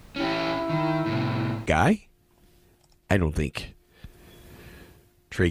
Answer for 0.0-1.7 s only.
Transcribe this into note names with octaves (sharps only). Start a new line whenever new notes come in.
C#4 E4 G4
D#3
A2 C3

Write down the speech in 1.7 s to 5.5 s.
guy. I don't think Trey